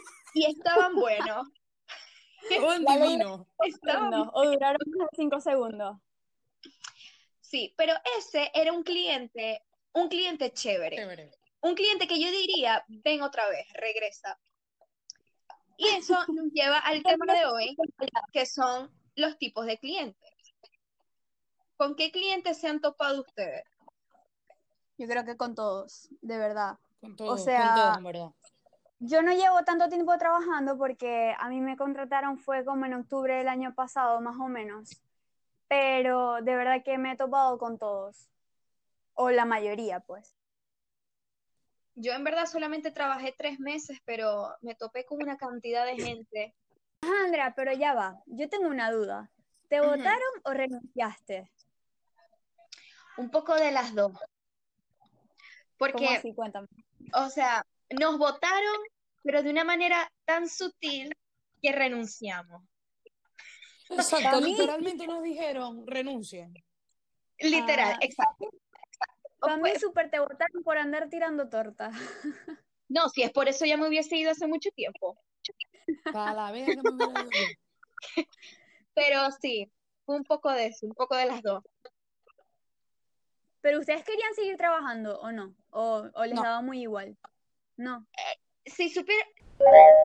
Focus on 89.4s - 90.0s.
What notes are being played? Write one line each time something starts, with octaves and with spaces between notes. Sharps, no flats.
C#5
G5
D#5